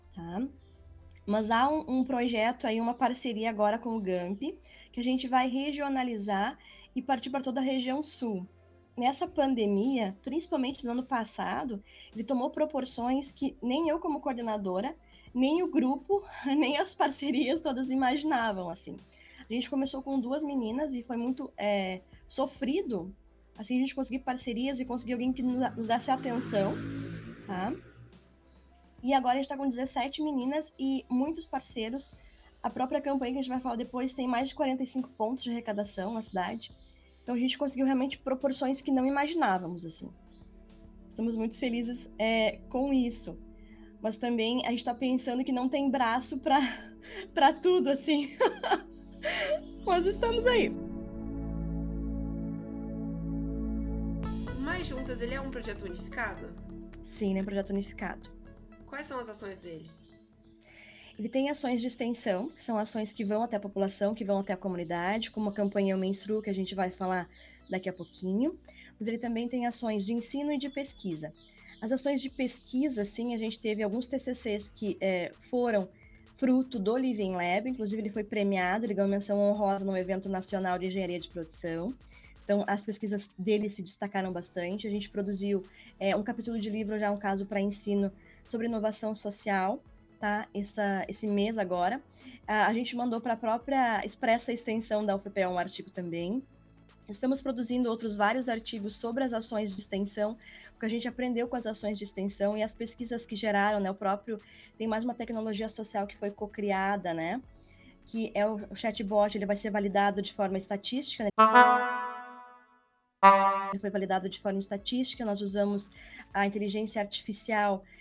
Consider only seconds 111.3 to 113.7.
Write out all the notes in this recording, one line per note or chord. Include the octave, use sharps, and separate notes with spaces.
A3
B3
G3